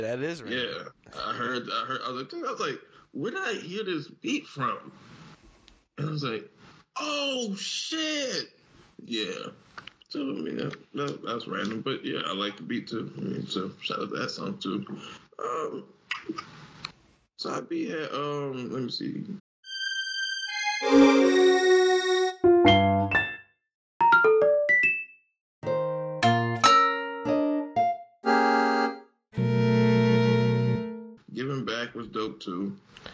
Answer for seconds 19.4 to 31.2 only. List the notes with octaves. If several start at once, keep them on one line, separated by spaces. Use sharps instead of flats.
G6
G#5 C7
C#4 G#4 A#4 C5 D6
F#4 A#6
F4
G2 C7 G7
A6 E7
A#5
F6
A4
D5
B6
E7
D#3 C5
A#2 F4
C#4 A#4 E6
D4 C#5 D#5
F5
A#3 C#4 G4 G#4 F6
B2 F#3 A3 A#4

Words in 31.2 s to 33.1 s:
Giving Back was dope too.